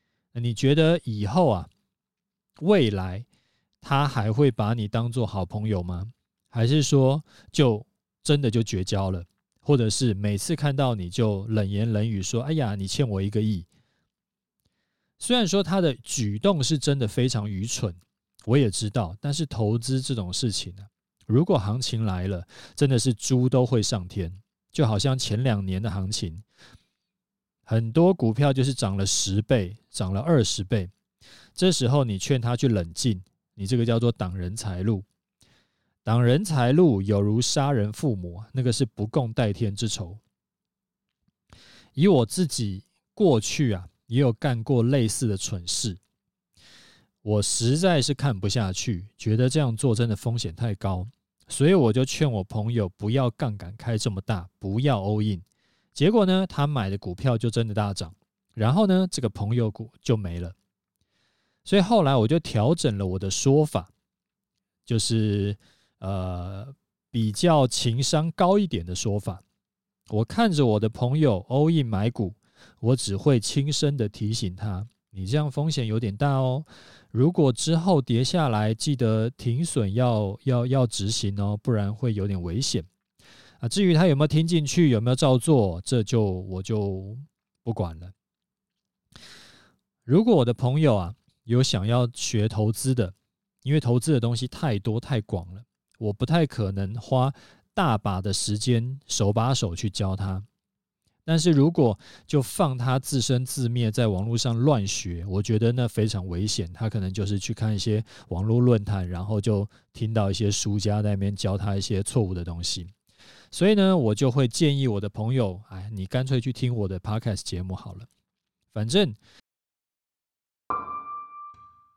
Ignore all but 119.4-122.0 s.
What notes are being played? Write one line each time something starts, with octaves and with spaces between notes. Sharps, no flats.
D6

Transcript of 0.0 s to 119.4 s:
你觉得以后啊，未来他还会把你当做好朋友吗？还是说就真的就绝交了？或者是每次看到你就冷言冷语说：“哎呀，你欠我一个亿。”虽然说他的举动是真的非常愚蠢，我也知道。但是投资这种事情呢，如果行情来了，真的是猪都会上天。就好像前两年的行情，很多股票就是涨了十倍，涨了二十倍。这时候你劝他去冷静，你这个叫做挡人财路。挡人财路有如杀人父母，那个是不共戴天之仇。以我自己过去啊。也有干过类似的蠢事，我实在是看不下去，觉得这样做真的风险太高，所以我就劝我朋友不要杠杆开这么大，不要 all in。结果呢，他买的股票就真的大涨，然后呢，这个朋友股就没了。所以后来我就调整了我的说法，就是呃比较情商高一点的说法。我看着我的朋友 all in 买股。我只会轻声的提醒他：“你这样风险有点大哦，如果之后跌下来，记得停损要要要执行哦，不然会有点危险啊。”至于他有没有听进去，有没有照做，这就我就不管了。如果我的朋友啊有想要学投资的，因为投资的东西太多太广了，我不太可能花大把的时间手把手去教他。但是如果就放他自生自灭，在网络上乱学，我觉得那非常危险。他可能就是去看一些网络论坛，然后就听到一些书家在那边教他一些错误的东西。所以呢，我就会建议我的朋友，哎，你干脆去听我的 Podcast 节目好了。反正